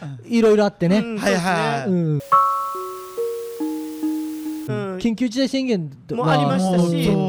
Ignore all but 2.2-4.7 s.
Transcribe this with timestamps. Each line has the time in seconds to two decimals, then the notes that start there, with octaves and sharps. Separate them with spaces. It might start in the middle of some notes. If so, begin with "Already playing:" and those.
Already playing: C#5
2.32 C#5 C#6 E6
2.75 F#4
3.17 A#4
3.60 D#4
4.03 D#4
4.45 D#4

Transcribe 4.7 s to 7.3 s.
緊急事態宣言もありましたし、